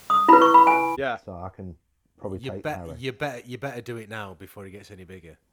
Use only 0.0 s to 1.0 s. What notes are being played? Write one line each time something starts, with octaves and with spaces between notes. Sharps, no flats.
D#6
E4 B4 B5
C#6
B5
G#5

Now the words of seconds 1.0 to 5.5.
Yeah. so I can probably You take bet. Harry. You better. You better do it now before he gets any bigger.